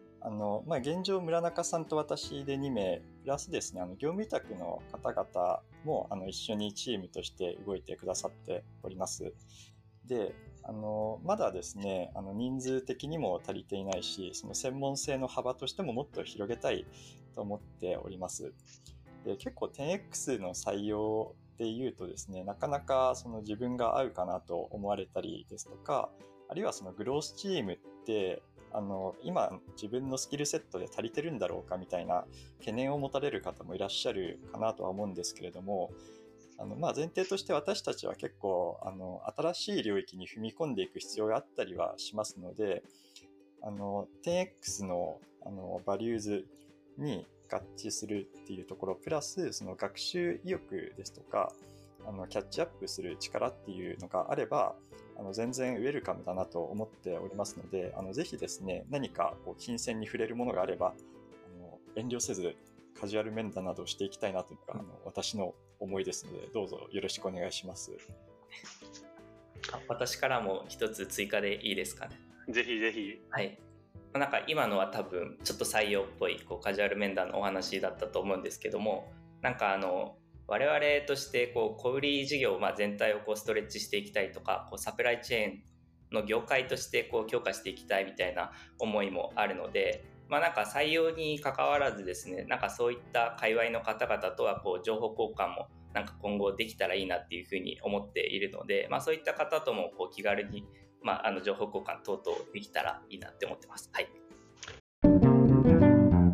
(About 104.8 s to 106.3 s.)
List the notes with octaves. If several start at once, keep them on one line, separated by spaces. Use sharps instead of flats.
F1 F#2 D4
C3 A#3
D2 C3
F#2 E3 B3
G2 B2 D4
F2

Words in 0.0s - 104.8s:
あの、まあ、現状、村中さんと私で2名、プラスですね、あの、業務委託の方々も、あの、一緒にチームとして動いてくださっております。で、あの、まだですね、あの、人数的にも足りていないし、その専門性の幅としてももっと広げたいと思っております。で、結構 10X の採用で言うとですね、なかなかその自分が合うかなと思われたりですとか、あるいはそのグロースチームってあの、今自分のスキルセットで足りてるんだろうかみたいな懸念を持たれる方もいらっしゃるかなとは思うんですけれども、あの、まあ、前提として私たちは結構、あの、新しい領域に踏み込んでいく必要があったりはしますので、あの、10X の、あの、バリューズ に合致するっていうところ、プラス、その学習意欲ですとか、あの、キャッチアップする力っていうのがあれば、あの全然ウェルカムだなと思っておりますので、あのぜひですね、何かこう金銭に触れるものがあれば、あの遠慮せずカジュアル面談などをしていきたいなというのが、あの私の思いですので、どうぞよろしくお願いします。私からも一つ追加でいいですかね。ぜひぜひ。はい。なんか今のは多分ちょっと採用っぽいこうカジュアル面談のお話だったと思うんですけども、なんかあの我々としてこう小売事業、まあ、全体をこうストレッチしていきたいとかこうサプライチェーンの業界としてこう強化していきたいみたいな思いもあるので、まあ、なんか採用に関わらずですねなんかそういった界隈の方々とはこう情報交換もなんか今後できたらいいなっていうふうに思っているので、まあ、そういった方ともこう気軽に、まあ、あの情報交換等々できたらいいなって思ってます。はい